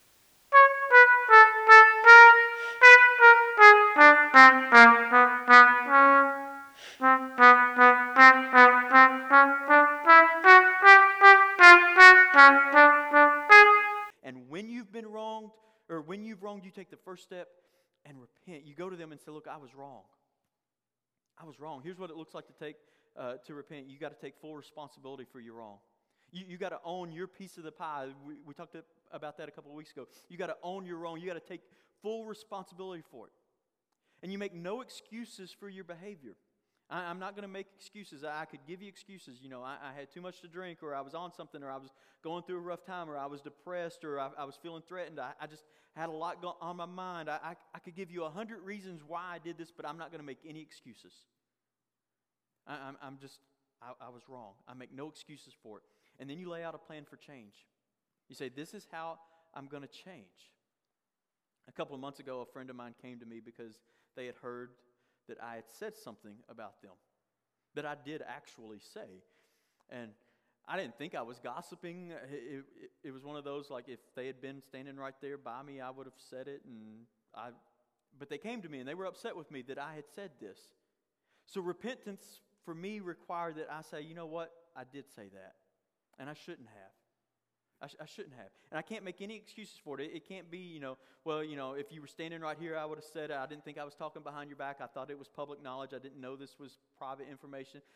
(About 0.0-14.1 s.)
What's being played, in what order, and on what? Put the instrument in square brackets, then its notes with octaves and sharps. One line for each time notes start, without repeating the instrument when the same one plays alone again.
[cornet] C#5
B4
A4
A4
A#4
B4
A#4
G#4
D4
C4
A#3
B3
B3
C#4
C4
B3
B3
C4
B3
C4
C#4
D4
E4
F#4
G4
G4
F4
F#4
C#4
D4
D4
G#4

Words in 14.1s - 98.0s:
And when you've been wronged, or when you've wronged, you take the first step and repent. You go to them and say, Look, I was wrong. I was wrong. Here's what it looks like to take uh, to repent. You got to take full responsibility for your wrong. You, you got to own your piece of the pie. We, we talked about that a couple of weeks ago. You got to own your wrong. You got to take full responsibility for it. And you make no excuses for your behavior. I, am not going to make excuses. I, I, could give you excuses. You know, I, I, had too much to drink, or I was on something, or I was going through a rough time, or I was depressed, or I, I was feeling threatened. I, just had a lot go- on my mind. I, I, could give you a hundred reasons why I did this, but I'm not going to make any excuses. I, am I'm, just, I, I was wrong. I make no excuses for it. And then you lay out a plan for change. You say, This is how I'm going to change. A couple of months ago, a friend of mine came to me because they had heard that I had said something about them that I did actually say. And I didn't think I was gossiping. It, it, it, was one of those like if they had been standing right there by me, I would have said it. And I, but they came to me and they were upset with me that I had said this. So repentance for me required that I say, you know what, I did say that, and I shouldn't have. I, sh- I, shouldn't have. And I can't make any excuses for it. it. It can't be, you know, well, you know, if you were standing right here, I would have said, I didn't think I was talking behind your back. I thought it was public knowledge. I didn't know this was private information.